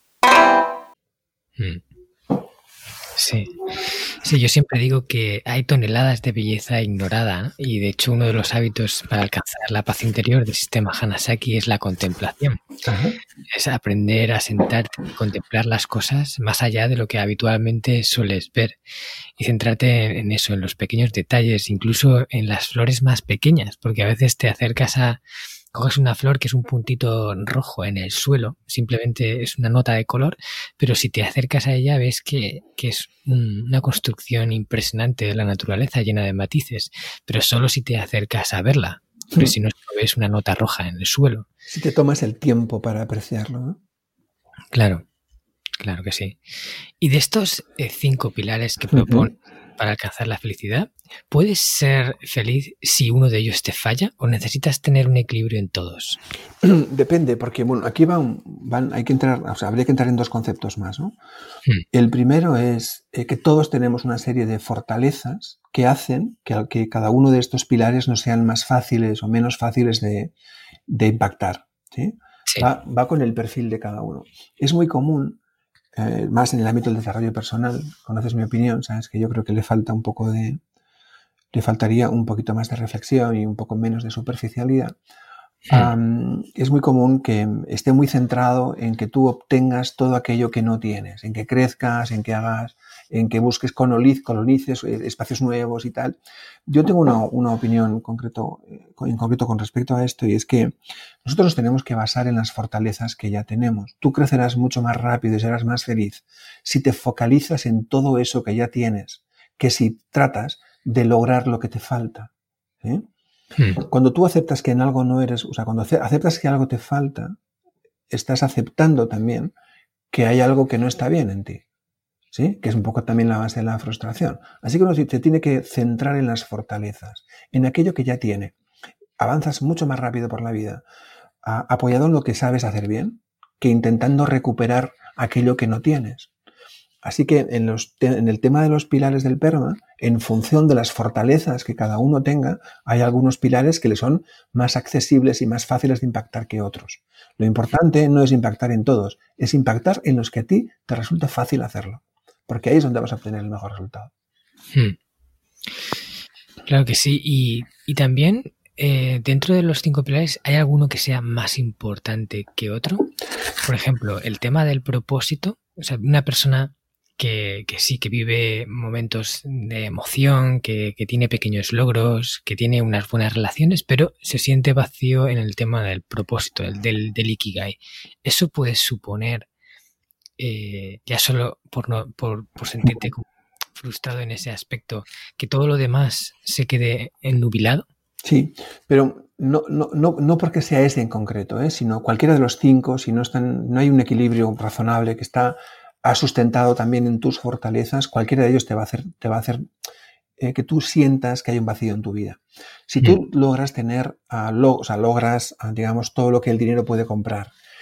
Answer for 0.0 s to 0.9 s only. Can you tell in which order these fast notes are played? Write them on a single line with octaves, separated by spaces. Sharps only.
B3 C4 G3 E3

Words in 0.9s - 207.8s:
Hmm. Sí. Sí, yo siempre digo que hay toneladas de belleza ignorada y de hecho uno de los hábitos para alcanzar la paz interior del sistema Hanasaki es la contemplación. Es aprender a sentarte y contemplar las cosas más allá de lo que habitualmente sueles ver y centrarte en eso, en los pequeños detalles, incluso en las flores más pequeñas, porque a veces te acercas a coges una flor que es un puntito rojo en el suelo, simplemente es una nota de color, pero si te acercas a ella ves que, es una construcción impresionante de la naturaleza llena de matices, pero solo si te acercas a verla, porque si no ves una nota roja en el suelo. Si te tomas el tiempo para apreciarlo. ¿no? Claro, claro que sí. Y de estos eh, cinco pilares que propone para alcanzar la felicidad, ¿puedes ser feliz si uno de ellos te falla o necesitas tener un equilibrio en todos? Depende, porque bueno, aquí van, van, hay que entrar, o sea, habría que entrar en dos conceptos más, ¿no? Hmm. El primero es eh, que todos tenemos una serie de fortalezas que hacen que, que, cada uno de estos pilares no sean más fáciles o menos fáciles de, impactar. Va, va, con el perfil de cada uno. Es muy común eh, más en el ámbito del desarrollo personal, conoces mi opinión, sabes que yo creo que le falta un poco de, le faltaría un poquito más de reflexión y un poco menos de superficialidad. es muy común que esté muy centrado en que tú obtengas todo aquello que no tienes, en que crezcas, en que hagas en que busques colonices eh, espacios nuevos y tal. Yo tengo una, opinión concreto, eh, en concreto con respecto a esto y es que nosotros nos tenemos que basar en las fortalezas que ya tenemos. Tú crecerás mucho más rápido y serás más feliz si te focalizas en todo eso que ya tienes que si tratas de lograr lo que te falta. Hmm. Cuando tú aceptas que en algo no eres, o sea, cuando aceptas que algo te falta, estás aceptando también que hay algo que no está bien en ti. ¿sí? que es un poco también la base de la frustración. Así que uno se tiene que centrar en las fortalezas, en aquello que ya tiene. Avanzas mucho más rápido por la vida, apoyado en lo que sabes hacer bien, que intentando recuperar aquello que no tienes. Así que en, el tema de los pilares del PERMA, en función de las fortalezas que cada uno tenga, hay algunos pilares que le son más accesibles y más fáciles de impactar que otros. Lo importante no es impactar en todos, es impactar en los que a ti te resulta fácil hacerlo, porque ahí es donde vas a obtener el mejor resultado. Hmm. Claro que sí, y, y también eh, dentro de los cinco pilares, ¿hay alguno que sea más importante que otro? Por ejemplo, el tema del propósito. O sea, una persona que, sí, que vive momentos de emoción, que, que, tiene pequeños logros, que tiene unas buenas relaciones, pero se siente vacío en el tema del propósito, del, del, del Ikigai. Eso puede suponer, eh, ya solo por, no, por, por sentirte frustrado en ese aspecto, que todo lo demás se quede ennubilado. Sí, pero no, no, no, no porque sea ese en concreto, ¿eh? sino cualquiera de los cinco, si no, están, no hay un equilibrio razonable que está sustentado también en tus fortalezas, cualquiera de ellos te va a hacer, te va a hacer eh, que tú sientas que hay un vacío en tu vida. Si tú mm. logras tener, uh, o sea, logras, uh, digamos, todo lo que el dinero puede comprar,